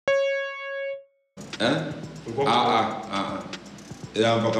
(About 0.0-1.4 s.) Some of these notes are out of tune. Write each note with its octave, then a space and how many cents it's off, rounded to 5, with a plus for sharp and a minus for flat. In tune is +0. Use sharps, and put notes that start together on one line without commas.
C#5 -15